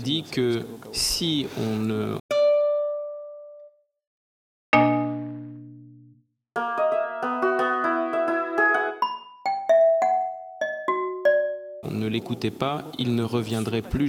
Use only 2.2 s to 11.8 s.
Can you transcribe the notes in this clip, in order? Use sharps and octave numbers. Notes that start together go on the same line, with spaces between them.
D5
B2 A#3 D4 D#5 G#5
A#3
D#5
E5
B3
F#4
B3
E4
E5
E4
G#4
F#5
B5
G5
E5
F#5
D#5
F#4
D5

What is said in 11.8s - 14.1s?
on ne l'écoutait pas, il ne reviendrait plus